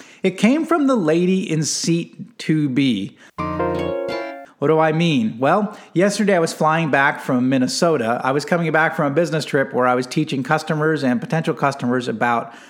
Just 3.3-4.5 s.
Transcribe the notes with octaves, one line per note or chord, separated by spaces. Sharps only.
F2 D3 D#4 C6 D6
F4 A#4 C5
C#4 C#5
C#4 E4 F5 G5 A5